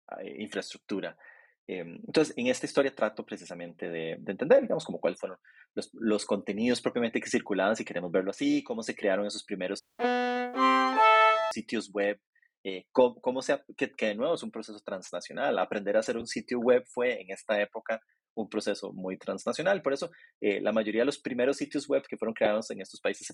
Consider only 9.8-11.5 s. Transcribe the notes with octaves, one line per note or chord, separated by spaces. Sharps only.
B3
C4 G4 C6
A4 E5 A5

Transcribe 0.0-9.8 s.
eh, infraestructura. Em, entonces, en esta historia trato precisamente de, entender, digamos, como cuáles fueron los, los, contenidos propiamente que circulaban, si queremos verlo así, cómo se crearon esos primeros